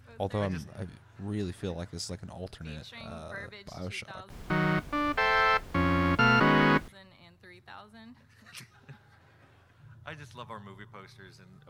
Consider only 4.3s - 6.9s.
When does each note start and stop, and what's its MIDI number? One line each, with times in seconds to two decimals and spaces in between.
4.50 4.79 51
4.50 4.79 54
4.93 5.12 62
5.18 5.57 69
5.18 5.57 72
5.18 5.57 76
5.18 5.57 79
5.74 6.15 41
5.74 6.15 61
6.19 6.40 47
6.19 6.40 57
6.19 6.40 77
6.19 6.40 89
6.40 6.77 51
6.40 6.77 56
6.40 6.77 59
6.40 6.77 61
6.40 6.77 66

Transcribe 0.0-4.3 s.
Although I'm, I really feel like it's like an alternate featuring uh, Burbage Bioshock.